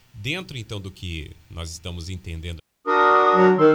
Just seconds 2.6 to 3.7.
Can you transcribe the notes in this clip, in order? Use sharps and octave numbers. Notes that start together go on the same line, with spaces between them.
D4 F#4 A#4 D#6
F#3
D#3 C6 E6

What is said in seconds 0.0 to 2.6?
Dentro então do que nós estamos entendendo